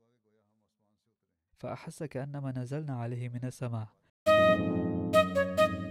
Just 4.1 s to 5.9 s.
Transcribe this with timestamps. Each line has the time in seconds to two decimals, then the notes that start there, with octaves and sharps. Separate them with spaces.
4.26 F2 G#2 D#5
4.37 F#2 A#2
4.48 F2 G#2
4.59 F2
4.70 F2
5.13 F#2 D#5
5.35 C#5
5.57 F2 G#2 D#5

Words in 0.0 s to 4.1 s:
فأحس كأنما نزلنا عليه من السماء.